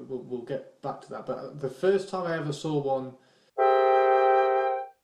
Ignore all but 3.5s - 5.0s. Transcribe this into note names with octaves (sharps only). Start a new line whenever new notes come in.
G4 G#4 A#4 C5 E5 G5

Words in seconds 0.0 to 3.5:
We'll, we'll get back to that. But the first time I ever saw one